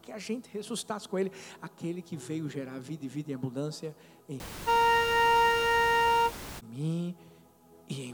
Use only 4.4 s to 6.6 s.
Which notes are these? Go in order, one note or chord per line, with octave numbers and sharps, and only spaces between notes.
A#4 A#5